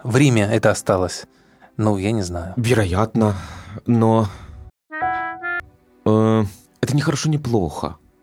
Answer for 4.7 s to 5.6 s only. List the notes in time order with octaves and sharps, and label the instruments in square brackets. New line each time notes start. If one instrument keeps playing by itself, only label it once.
[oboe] D#4
[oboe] E4 [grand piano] F#5
[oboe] F4